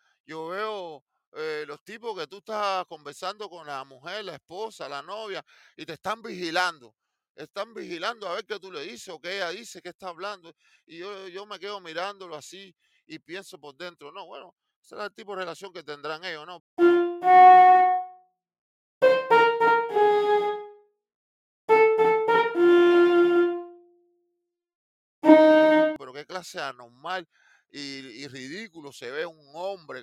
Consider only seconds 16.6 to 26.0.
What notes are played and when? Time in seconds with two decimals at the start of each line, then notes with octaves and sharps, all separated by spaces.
16.79 F4
17.24 F#4
19.02 C5
19.31 A#4
19.61 A#4
19.92 G#4
21.69 A4
21.98 A4
22.28 A#4
22.59 F4
25.25 D#4